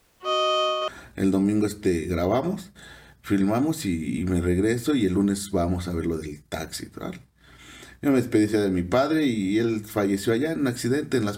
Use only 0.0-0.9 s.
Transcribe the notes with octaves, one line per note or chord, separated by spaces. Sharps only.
F#4 D#5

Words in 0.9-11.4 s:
el domingo este, grabamos, filmamos y, me regreso y el lunes vamos a ver lo del taxi. Yo me despedí de mi padre y él falleció allá en un accidente en las